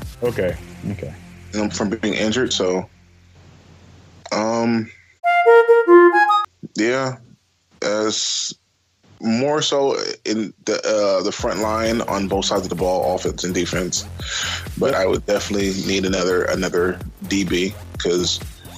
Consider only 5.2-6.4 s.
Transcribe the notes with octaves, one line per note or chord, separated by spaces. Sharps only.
F5
A#4
A#4
F4
G#5
D#6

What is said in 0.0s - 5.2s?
Okay, okay. Know, from being injured. So, um,